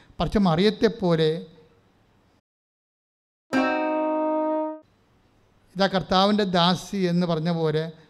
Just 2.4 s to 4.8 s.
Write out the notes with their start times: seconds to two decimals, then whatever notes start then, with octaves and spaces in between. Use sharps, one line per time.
3.53 C4 D#4 F#4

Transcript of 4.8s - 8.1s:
ഇതാ കർത്താവിന്റെ ദാസി എന്ന് പറഞ്ഞ പോലെ